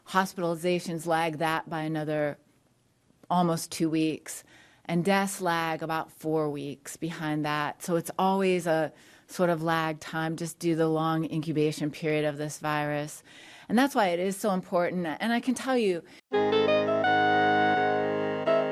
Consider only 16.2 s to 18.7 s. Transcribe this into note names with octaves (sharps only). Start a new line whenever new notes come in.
G#2 D#3 G#3 C4 G#4
A4
D#5
E5
G#2 D#3 G#3 C4 F#5
G#2 D#3 G#3 C4
D#3 G#3 C4 E5